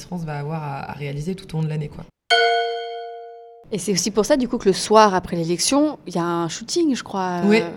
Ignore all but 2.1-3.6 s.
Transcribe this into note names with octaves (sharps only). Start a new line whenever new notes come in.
A#4 F5 F#6 C#7 G7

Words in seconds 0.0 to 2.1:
France va avoir à, à réaliser tout au long de l'année. quoi.